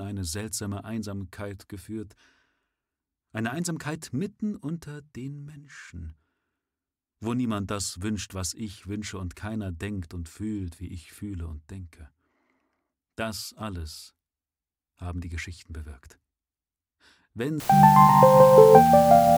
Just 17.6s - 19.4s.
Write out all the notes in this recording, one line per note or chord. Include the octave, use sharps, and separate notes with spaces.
D2 D3 G3 G5
A5
C6
A#5
C5
C5
A4
E2 E3 A#3 G5
D5
F5